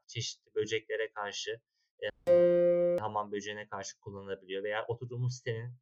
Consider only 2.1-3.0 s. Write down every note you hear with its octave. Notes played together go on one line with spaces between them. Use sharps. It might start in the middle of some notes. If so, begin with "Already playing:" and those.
F3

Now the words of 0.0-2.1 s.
çeşitli böceklere karşı e,